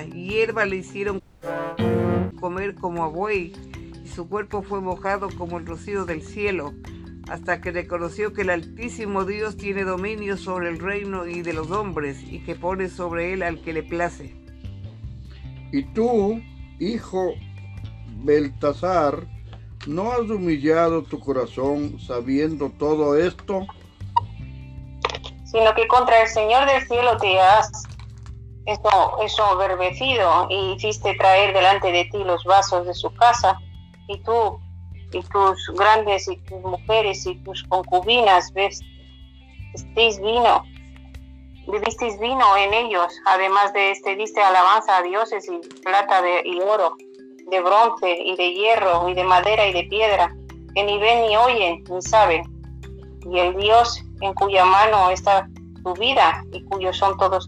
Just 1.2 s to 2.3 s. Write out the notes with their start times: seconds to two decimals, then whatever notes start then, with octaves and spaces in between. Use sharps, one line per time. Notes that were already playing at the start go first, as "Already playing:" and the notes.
1.44 D3 E3 C5
1.79 F#2 A2 F3 A#4